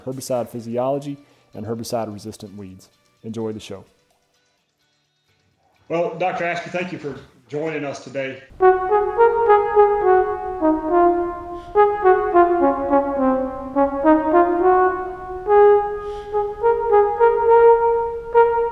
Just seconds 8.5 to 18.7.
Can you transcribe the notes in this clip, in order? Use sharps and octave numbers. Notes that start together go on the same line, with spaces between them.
F#4
G#4
A#4
G#4
G#4
F#4
D#4
F4
G#4
F#4
F4
C#4
C#4
C4
C#4
D#4
F4
F#4
G#4
G#4
A#4
G#4
A#4
A#4
A#4